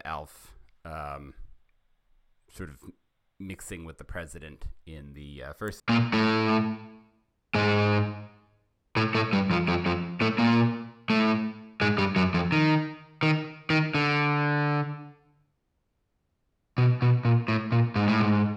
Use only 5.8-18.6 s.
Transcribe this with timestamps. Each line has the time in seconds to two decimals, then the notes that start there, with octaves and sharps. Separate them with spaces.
5.89 A#2 A#3
6.13 A2 A3
7.55 G#2 G#3
8.96 A2 A3
9.15 A2 A3
9.33 G2 G3
9.50 F2 F3
9.68 F2 F3
9.86 F2 F3
10.21 A2 A3
10.38 A#2 A#3
11.10 A2 A3
11.81 G#2 G#3
11.98 G2 G3
12.16 F#2 F#3
12.34 F2 F3
12.52 D#3
13.23 D#3
13.70 D#3
13.95 D3
16.78 B2
17.02 B2
17.25 A#2
17.48 A2
17.72 A#2
17.96 G#2
18.08 A2
18.20 G#2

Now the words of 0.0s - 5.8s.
Alf, um, sort of mixing with the president in the uh, first